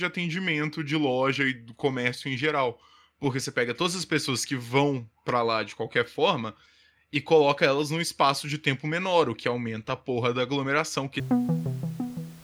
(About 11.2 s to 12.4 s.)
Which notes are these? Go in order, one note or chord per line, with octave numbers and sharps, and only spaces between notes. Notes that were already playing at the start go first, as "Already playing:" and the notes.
Already playing: C3
B3
E3
C3
E3
B3
E3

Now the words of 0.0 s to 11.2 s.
atendimento de loja e do comércio em geral. Porque você pega todas as pessoas que vão para lá de qualquer forma e coloca elas num espaço de tempo menor, o que aumenta a porra da aglomeração que